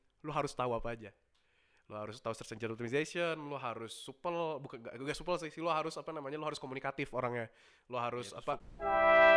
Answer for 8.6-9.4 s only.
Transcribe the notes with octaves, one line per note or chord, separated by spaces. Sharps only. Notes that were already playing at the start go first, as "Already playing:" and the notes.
G3 E4 G4 E5 G5